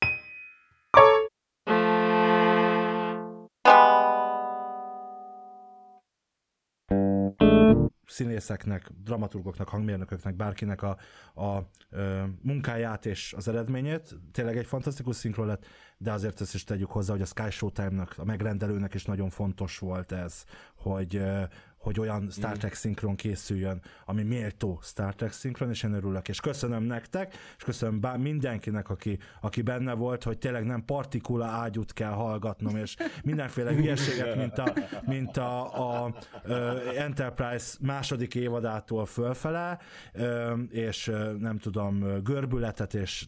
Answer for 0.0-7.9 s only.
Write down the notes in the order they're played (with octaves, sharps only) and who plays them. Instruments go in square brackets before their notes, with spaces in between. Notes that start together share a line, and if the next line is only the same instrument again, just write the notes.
[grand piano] D#7
A4 C#5 A#5 D6
[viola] F3 A3
[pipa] G3 G#3 B3
[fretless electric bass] G2 G3
[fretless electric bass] A1 G#3 D4 [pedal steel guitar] A3
[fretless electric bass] D#1 A#2 D3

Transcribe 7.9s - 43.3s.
színészeknek, dramaturgoknak, hangmérnököknek, bárkinek a, a, a munkáját és az eredményét. Tényleg egy fantasztikus szinkron lett, de azért ezt is tegyük hozzá, hogy a Sky Showtime-nak, a megrendelőnek is nagyon fontos volt ez, hogy, hogy olyan Star Trek szinkron készüljön, ami méltó Star Trek szinkron, és én örülök. És köszönöm nektek, és köszönöm bár mindenkinek, aki, aki benne volt, hogy tényleg nem partikula ágyút kell hallgatnom, és mindenféle hülyeséget, mint a, mint a, a, a Enterprise második évadától fölfele, és nem tudom, görbületet és